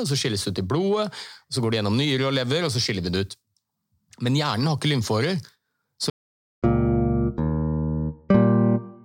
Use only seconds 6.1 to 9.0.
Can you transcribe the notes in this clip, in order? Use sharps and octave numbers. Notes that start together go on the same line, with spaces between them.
C#2 A#2
D#2
A#2 G3